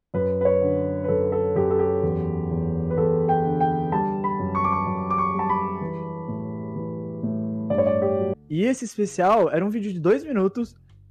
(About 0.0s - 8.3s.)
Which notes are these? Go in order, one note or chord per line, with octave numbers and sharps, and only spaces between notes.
F#2 B4
B4
C#5
D3
B4
F#2 A4
A4
F#2 G4
A4
G4
E2
E2
B4
E2 A4
G5
D3
G5
G3 A5
B5
F#2
C#6
D6
C#6
F#2
D6
C#6
G3
A5
B5
E3
A2
E3
A2
G2 D5
C#5
D5
G4
F#3